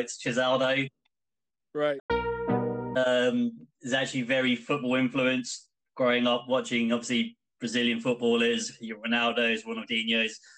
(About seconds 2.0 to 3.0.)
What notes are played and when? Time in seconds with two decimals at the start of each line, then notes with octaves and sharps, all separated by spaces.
2.10 B1 A#4
2.47 B2 G3 B3 D#4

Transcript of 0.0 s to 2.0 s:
It's Chisaldo. Right.